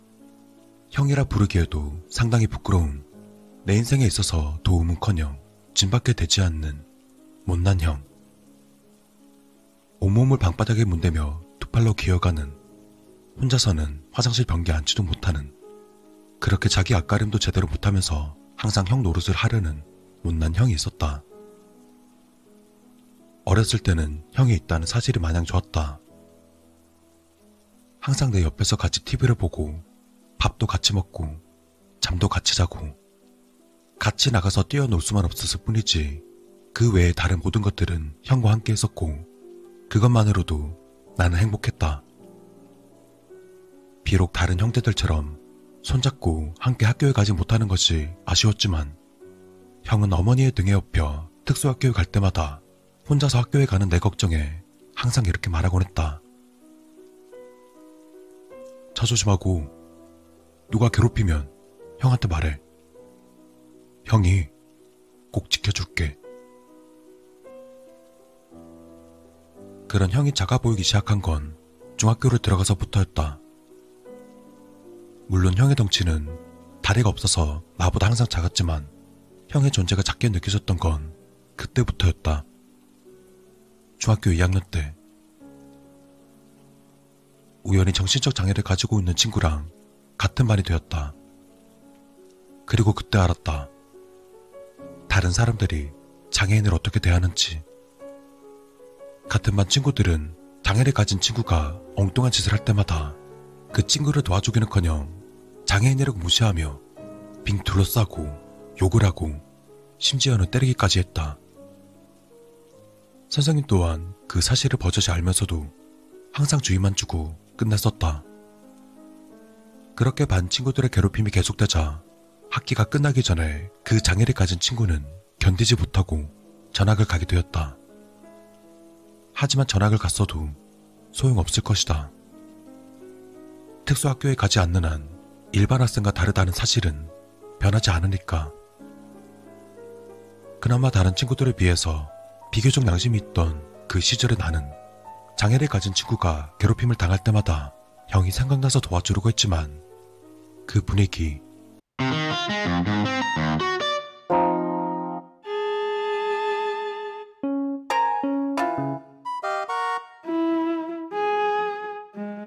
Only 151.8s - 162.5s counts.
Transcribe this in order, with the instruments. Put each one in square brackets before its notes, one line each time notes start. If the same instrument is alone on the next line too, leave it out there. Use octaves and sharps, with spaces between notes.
[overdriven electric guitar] C3
D#3
F4
G#3
F2
G#2
C4
A#5
D#2
F#4
D5
[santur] F3 C4 D#4
[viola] G#4 A5
[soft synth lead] C#4
[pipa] A#4 C5 A#5 [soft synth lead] G#5
[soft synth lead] C#4
[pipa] E3 F4
[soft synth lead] C#3
[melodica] B5
G4 D#5 F5
A#4 F#5 A#5 C#6
[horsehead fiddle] E4
G#4
G#3